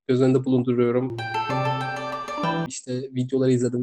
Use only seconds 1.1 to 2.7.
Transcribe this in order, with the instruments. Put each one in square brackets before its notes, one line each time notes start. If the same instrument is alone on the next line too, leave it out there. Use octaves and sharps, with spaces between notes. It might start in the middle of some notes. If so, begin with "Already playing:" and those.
Already playing: [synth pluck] A#2
[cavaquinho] G5
A4
[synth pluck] C3 C4 [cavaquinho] D5
[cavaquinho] A4
G5
D5
D6
D5
[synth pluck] D4
[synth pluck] E3 E4 [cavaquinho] G5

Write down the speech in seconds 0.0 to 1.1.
göz önünde bulunduruyorum.